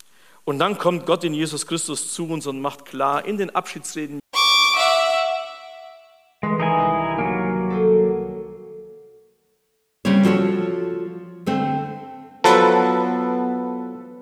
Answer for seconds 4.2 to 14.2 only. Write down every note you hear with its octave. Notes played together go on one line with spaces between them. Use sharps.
C#6 D6
E5 F#5
E3 G#3 A#4 B4
D#3 G3 D#4 E4 G#5
C2 C5
F#3 A#3
A4 C5 G#5
C#3 G3 C4 C#4 C#5
F3 F#4 A4 C#5
D3 A3 C4
F3 F#3 B3 A4 B4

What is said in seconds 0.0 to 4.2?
Und dann kommt Gott in Jesus Christus zu uns und macht klar in den Abschiedsreden